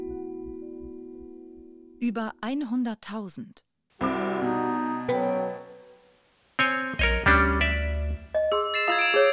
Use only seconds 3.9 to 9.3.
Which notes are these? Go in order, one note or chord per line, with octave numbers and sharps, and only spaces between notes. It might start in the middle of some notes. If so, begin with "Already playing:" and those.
C2 G3 C4 F#4 D6
B2 D#4
F#3 B3 C#4 C#5 G5
C4 C#5 G#5
A#1 A#4 C#5 D#5
D2 G3 C#4 D4
D5 E5
D#5
G#4 C6 E6
A6 C7 E7
F4 F5 A#5 D#6 E6 G#6
D7 E7
G#4 C#5